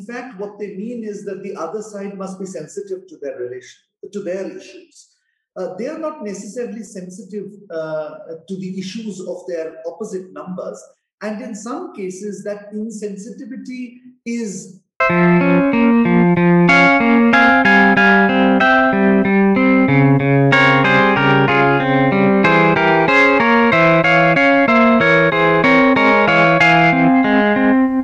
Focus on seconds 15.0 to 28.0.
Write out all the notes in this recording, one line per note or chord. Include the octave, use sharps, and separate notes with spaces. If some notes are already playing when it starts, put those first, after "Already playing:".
Already playing: C5 E5
F3
C#4
A#3
F3
F3
C#4 C#5 F5
A#3
C4 F5 G#5
G3 F5 G#5
G3 F5 G#5
C4
C4 E5 G5
G3
G3
C4
C#3
C#3
C4 A#4 C#5
G3 G#4 C5
C#3 G4 A#4
C#3 F4 G#4
C4
G3
E3 G#4 C5
E3 G4 A#4
C#4 G#4 C5
A#3 A#4 C#5
E3 C5 E5
E3 C#5 F5
C#4 C#5 F5
A#3 C5 E5
E3 A#4 C#5
E3 G#4 C5
C4 A#4 C#5
G#3 A#4 C#5
E3 C#5 F5
E3 F5 G#5
C4
G#3
C4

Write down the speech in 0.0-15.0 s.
fact, what they mean is that the other side must be sensitive to their relation, to their issues uh, they are not necessarily sensitive uh, to the issues of their opposite numbers. And in some cases, that insensitivity is,